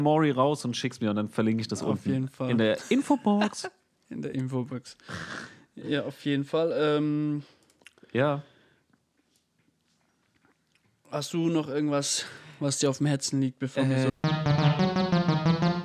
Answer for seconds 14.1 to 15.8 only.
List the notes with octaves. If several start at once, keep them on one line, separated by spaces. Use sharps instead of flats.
D#3
D3
D#3
D3
F#3
F#3
F3
D#3
E3
F3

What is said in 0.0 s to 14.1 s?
Maury raus und schickst mir und dann verlinke ich das Auf unten jeden Fall. in der Infobox. In der Infobox. Ja, auf jeden Fall. Ähm, ja. hast du noch irgendwas, was dir auf dem Herzen liegt, bevor wir so Äh.